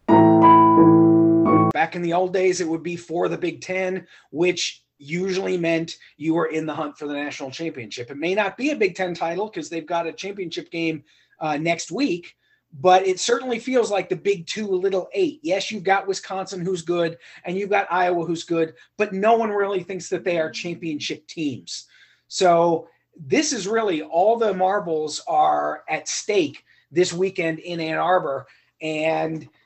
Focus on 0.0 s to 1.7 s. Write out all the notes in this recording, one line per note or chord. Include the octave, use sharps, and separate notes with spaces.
A2 E3 A#5
B5
A2 E3
A2 E3 C#6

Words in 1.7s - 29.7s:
Back in the old days, it would be for the Big Ten, which usually meant you were in the hunt for the national championship. It may not be a Big Ten title because they've got a championship game uh, next week, but it certainly feels like the Big Two, Little Eight. Yes, you've got Wisconsin, who's good, and you've got Iowa, who's good, but no one really thinks that they are championship teams. So this is really all the marbles are at stake this weekend in Ann Arbor. And